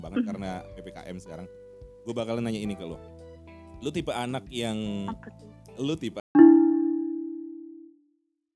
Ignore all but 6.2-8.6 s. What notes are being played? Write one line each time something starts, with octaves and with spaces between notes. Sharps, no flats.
D4 E4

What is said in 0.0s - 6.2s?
banget karena ppkm sekarang. Gue bakalan nanya ini ke lo. Lu tipe anak yang, lu tipe